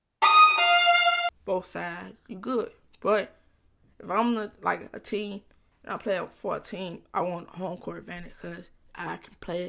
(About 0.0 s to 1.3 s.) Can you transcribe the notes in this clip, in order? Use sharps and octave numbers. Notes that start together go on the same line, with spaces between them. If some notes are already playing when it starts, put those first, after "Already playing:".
D#6
F5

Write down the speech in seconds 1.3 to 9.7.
both sides. You good, but if I'm the, like a team and I play for a team, I want home court advantage because I can play